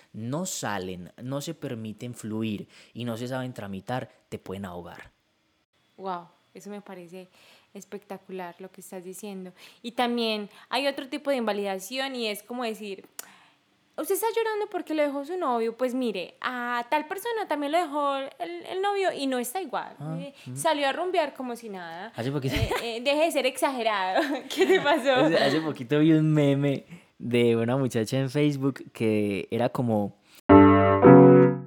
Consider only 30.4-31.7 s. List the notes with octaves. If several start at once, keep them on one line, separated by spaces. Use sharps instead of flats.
G2 A4
C#3 F#3 B3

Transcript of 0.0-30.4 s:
no salen, no se permiten fluir y no se saben tramitar, te pueden ahogar. Wow, eso me parece espectacular lo que estás diciendo. Y también hay otro tipo de invalidación y es como decir, usted está llorando porque lo dejó su novio, pues mire, a tal persona también lo dejó el, novio y no está igual. Ah, eh, salió a rumbear como si nada. Hace poquito. Eh, eh, deje de ser exagerado. ¿Qué te pasó? Hace poquito vi un meme de una muchacha en Facebook que era como,